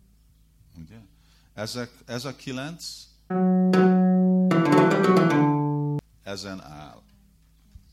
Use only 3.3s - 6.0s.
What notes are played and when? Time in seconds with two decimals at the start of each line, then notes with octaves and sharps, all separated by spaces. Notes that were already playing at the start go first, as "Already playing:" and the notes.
Already playing: F#3
3.73 F#3
4.51 E3
4.65 D3
4.72 F#3
4.78 E3
4.91 G3
5.04 F#3
5.17 E3
5.30 D3